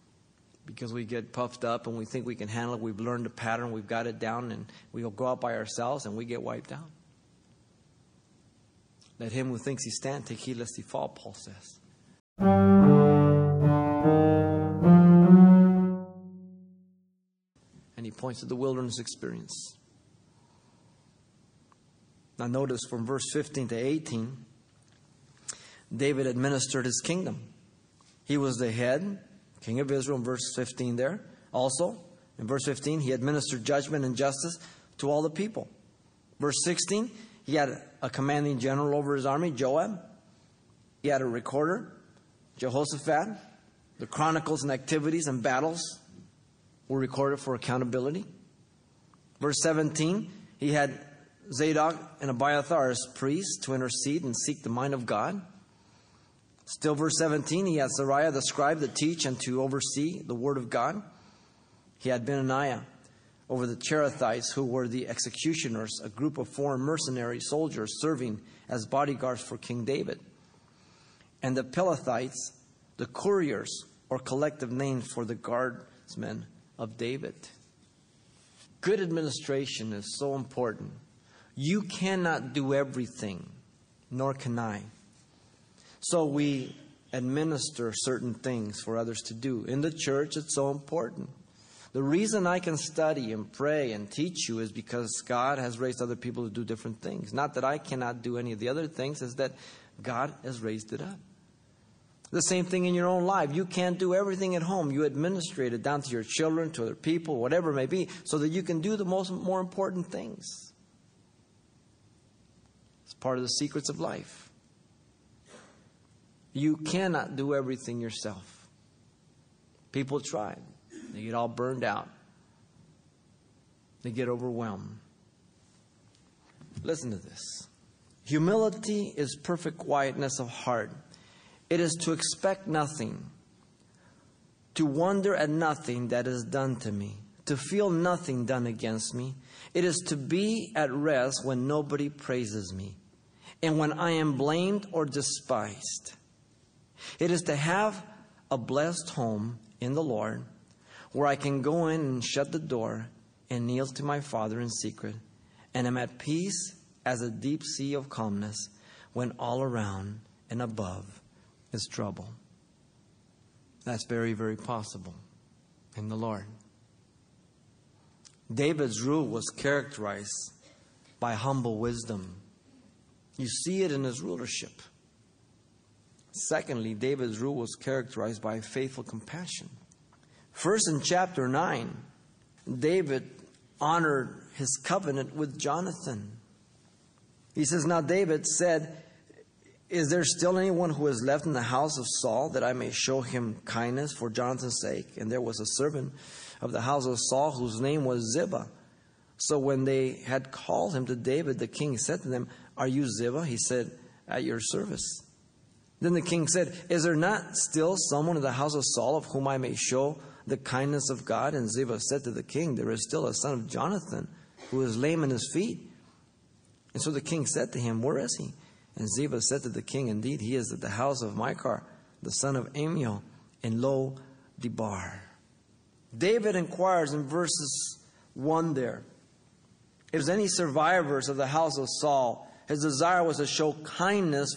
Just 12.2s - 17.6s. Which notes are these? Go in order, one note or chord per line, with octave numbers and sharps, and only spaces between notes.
G2 G3
D3
D3
G2 D#3
F3
F#3